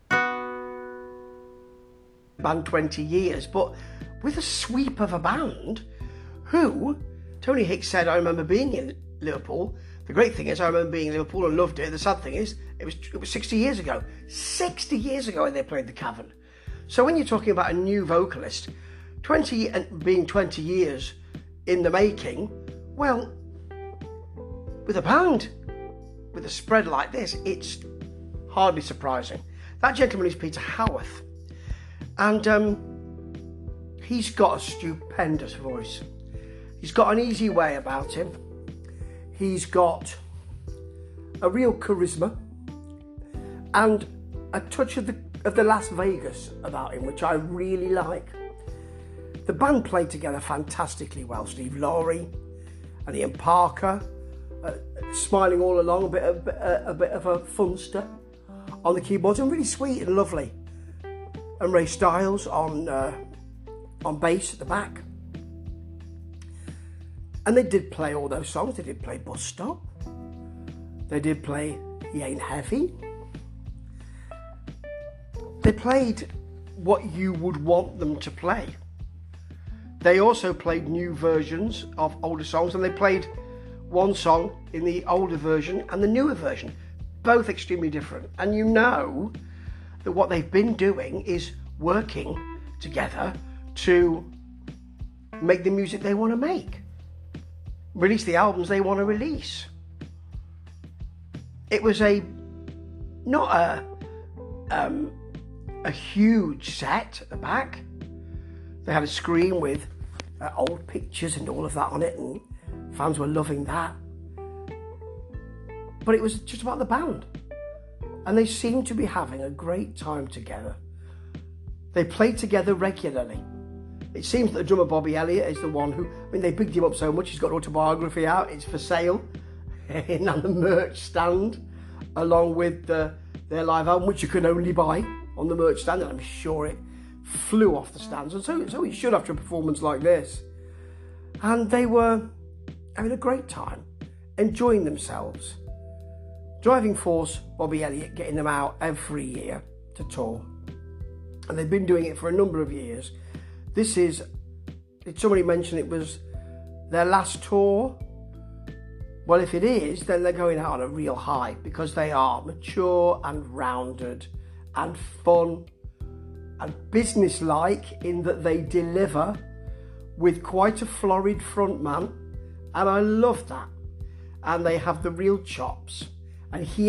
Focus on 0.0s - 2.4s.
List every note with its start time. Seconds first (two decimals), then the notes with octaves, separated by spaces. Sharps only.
0.11 B3 F#4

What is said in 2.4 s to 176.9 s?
band 20 years, but with a sweep of a band who Tony Hicks said, I remember being in Liverpool. The great thing is, I remember being in Liverpool and loved it. The sad thing is, it was it was 60 years ago. 60 years ago, they played the Cavern. So when you're talking about a new vocalist, 20 and being 20 years in the making, well, with a band with a spread like this, it's hardly surprising. That gentleman is Peter Howarth, and um, he's got a stupendous voice. He's got an easy way about him. He's got a real charisma and a touch of the of the Las Vegas about him, which I really like. The band played together fantastically well. Steve Lauri and Ian Parker, uh, smiling all along, a bit, of, a, a bit of a funster on the keyboards and really sweet and lovely. And Ray Stiles on uh, on bass at the back. And they did play all those songs. They did play Bus Stop. They did play He Ain't Heavy. They played what you would want them to play. They also played new versions of older songs and they played one song in the older version and the newer version both extremely different. And you know that what they've been doing is working together to make the music they want to make, release the albums they want to release. It was a not a um, a huge set at the back. They had a screen with uh, old pictures and all of that on it, and fans were loving that but it was just about the band. And they seemed to be having a great time together. They played together regularly. It seems that the drummer Bobby Elliott is the one who, I mean, they bigged him up so much, he's got an autobiography out, it's for sale in the merch stand, along with the, their live album, which you can only buy on the merch stand, and I'm sure it flew off the stands, and so, so it should after a performance like this. And they were having a great time, enjoying themselves. Driving Force, Bobby Elliott getting them out every year to tour. And they've been doing it for a number of years. This is, did somebody mention it was their last tour? Well, if it is, then they're going out on a real high because they are mature and rounded and fun and businesslike in that they deliver with quite a florid front man. And I love that. And they have the real chops and he